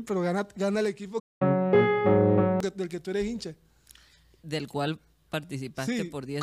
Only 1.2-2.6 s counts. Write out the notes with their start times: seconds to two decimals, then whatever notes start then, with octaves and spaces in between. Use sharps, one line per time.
1.41 C#3 F#3
1.73 A#2 G#4
2.05 G#2 F#3
2.38 F#3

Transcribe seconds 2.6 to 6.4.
que- del que tú eres hincha. del cual participaste Sí, por 10